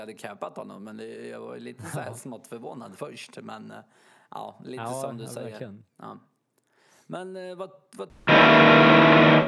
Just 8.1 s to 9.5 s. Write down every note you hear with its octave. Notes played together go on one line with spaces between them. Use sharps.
D#3 E3 G3 A#3 C#4 E4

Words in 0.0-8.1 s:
hade capat honom men det, jag var lite så här smått förvånad först. Men eh, ja, lite Ja, som du säger. Ja. Men eh, vad, vad